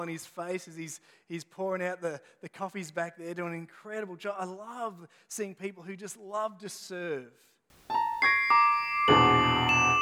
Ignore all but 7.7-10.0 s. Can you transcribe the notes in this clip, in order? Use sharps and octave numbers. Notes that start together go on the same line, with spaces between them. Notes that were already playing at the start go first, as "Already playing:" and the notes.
A5 A#5
C#6 G#6 A#6 C7 D7
A#5 D6
A#1 E2 B2 F#7
E7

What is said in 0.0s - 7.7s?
on his face as he's, he's pouring out the, the coffees back there, doing an incredible job. I love seeing people who just love to serve